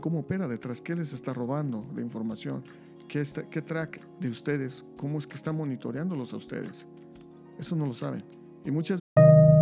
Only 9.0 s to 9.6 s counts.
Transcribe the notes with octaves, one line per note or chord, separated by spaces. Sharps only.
C3 D#3 F#3 D#5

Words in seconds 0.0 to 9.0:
cómo opera detrás, qué les está robando de información, qué, qué track de ustedes, cómo es que está monitoreándolos a ustedes. Eso no lo saben. Y muchas